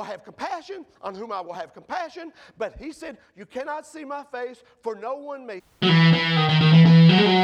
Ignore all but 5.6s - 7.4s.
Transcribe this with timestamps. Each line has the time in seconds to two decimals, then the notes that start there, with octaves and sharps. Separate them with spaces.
5.83 F#3
5.89 E3
6.13 E3
6.37 D#3
6.49 D#3
6.61 D#3
6.73 E3
6.85 E3
7.09 F#3
7.18 G#3
7.26 F#3